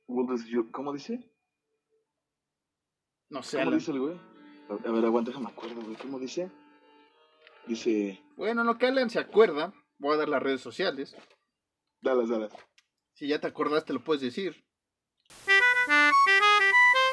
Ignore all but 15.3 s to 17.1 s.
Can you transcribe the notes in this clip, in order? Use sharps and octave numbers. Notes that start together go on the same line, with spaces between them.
G4
B4
B4
D4
C#6
G4
G#4
G4
B5
C5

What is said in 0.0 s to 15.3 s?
¿Cómo dice? no sé, ¿Cómo Alan. dice el güey? A a ver, aguanta, déjame acuerdo, güey. ¿Cómo dice? Dice, Bueno, en lo que Alan se acuerda, voy a dar las redes sociales. dalas, dalas. Si ya te acordaste, lo puedes decir.